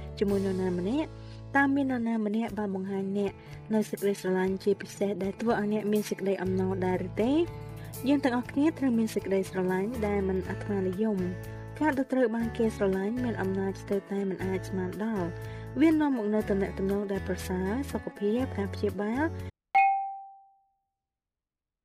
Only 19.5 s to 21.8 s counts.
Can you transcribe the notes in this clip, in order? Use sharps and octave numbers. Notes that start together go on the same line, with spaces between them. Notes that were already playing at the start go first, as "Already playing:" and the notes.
G5 D#7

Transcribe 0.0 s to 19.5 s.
ជាមួយនរណាម្នាក់តើមាននរណាម្នាក់បានបង្ហាញអ្នកនៅសេចក្តីស្រឡាញ់ជាពិសេសដែលធ្វើឲ្យអ្នកមានសេចក្តីអំណរដែរឬទេយើងទាំងអស់គ្នាត្រូវមានសេចក្តីស្រឡាញ់ដែលមិនអាត្មានិយមការដែលត្រូវបានគេស្រឡាញ់មានអំណាចស្ទើរតែមិនអាចស្មានដល់វានាំមកនូវតំណែងតំណងដែលប្រសើរសុខភាពការព្យាបាល